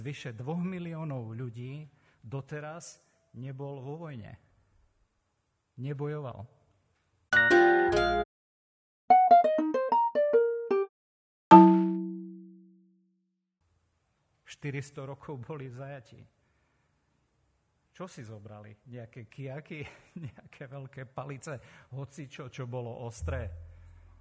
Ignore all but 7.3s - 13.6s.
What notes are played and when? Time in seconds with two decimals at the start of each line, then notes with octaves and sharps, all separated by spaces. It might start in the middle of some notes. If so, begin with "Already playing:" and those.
7.33 A#2 F#6 A#6
7.50 F3 G3 B3 F4
7.92 A#1 G#3 F5
9.10 F#5
9.31 F5
9.44 D#5
9.58 D#4
9.74 C5
9.92 A#5
10.15 D5
10.33 A#4
10.71 G4
11.51 F#3 E4 A5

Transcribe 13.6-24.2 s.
400 rokov boli v zajatí. Čo si zobrali? Nejaké kiaky, nejaké veľké palice, hoci čo, čo bolo ostré.